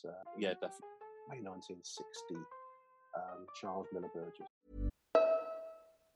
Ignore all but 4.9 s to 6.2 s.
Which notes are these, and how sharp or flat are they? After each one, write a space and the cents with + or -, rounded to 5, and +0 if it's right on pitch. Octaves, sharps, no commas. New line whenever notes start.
E5 -25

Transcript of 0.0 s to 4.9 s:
Uh, yeah, definitely. May 1960. Um, Charles Miller Burgess.